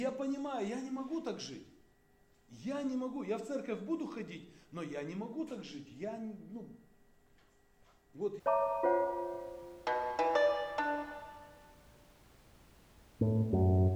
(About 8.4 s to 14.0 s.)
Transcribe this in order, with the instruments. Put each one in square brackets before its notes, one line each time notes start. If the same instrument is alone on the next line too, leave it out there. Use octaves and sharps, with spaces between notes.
[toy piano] C#5 E5 A5 A#5 D6
F4 C5 C#5 F#5
[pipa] B2
E3
D5
D4
[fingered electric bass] A2
F#2